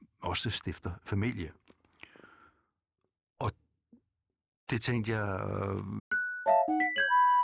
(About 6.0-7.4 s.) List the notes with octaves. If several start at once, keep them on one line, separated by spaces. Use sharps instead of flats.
F#6
C#5 E5 F5 A5
D#4 F#5
B6
C#5 G6 G#6 F#7
B5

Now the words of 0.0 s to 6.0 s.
også stifter familie. Og det tænkte jeg, øh,